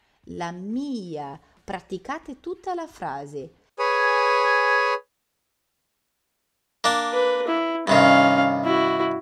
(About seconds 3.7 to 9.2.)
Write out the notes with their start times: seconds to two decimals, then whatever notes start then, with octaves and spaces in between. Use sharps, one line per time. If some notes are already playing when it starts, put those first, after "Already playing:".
3.79 G#4 B4 C#5 G#5
6.84 A#3 D4
7.14 B4
7.48 E4
7.87 G2 C3 D#3 C#4 F5
8.65 E4 F#4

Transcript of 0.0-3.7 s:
La mia, praticate tutta la frase.